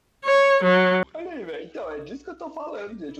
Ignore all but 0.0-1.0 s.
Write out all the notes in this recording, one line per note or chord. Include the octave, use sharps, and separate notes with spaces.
C#5
F#3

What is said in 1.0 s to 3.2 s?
Olha aí, velho. Então, é disso que eu tô falando, gente.